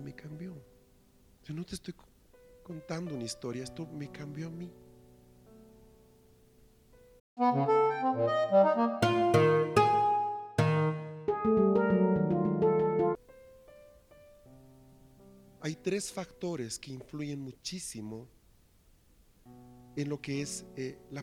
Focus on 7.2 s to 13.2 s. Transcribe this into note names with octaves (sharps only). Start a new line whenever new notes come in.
B3
C#3
A4
G5
C4
A#2
D#5
G3
D#4
A#3
F4
D#3
G#4
D#3
G#4
A3
G3
A#4
F#3
D#3
F4
G#3
A4
A4
F4